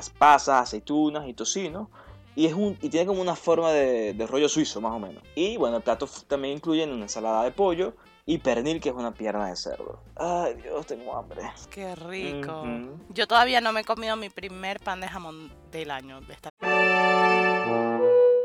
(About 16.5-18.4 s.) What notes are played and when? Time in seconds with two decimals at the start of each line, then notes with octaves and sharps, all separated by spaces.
16.63 F#3 A4 D5 A5
17.64 A#2
17.98 B4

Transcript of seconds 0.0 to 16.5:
pasas, aceitunas y tocino. Y, es un, y tiene como una forma de, de rollo suizo, más o menos. Y bueno, el plato también incluye una ensalada de pollo y pernil, que es una pierna de cerdo. Ay, Dios, tengo hambre. Qué rico. Yo todavía no me he comido mi primer pan de jamón del año, de esta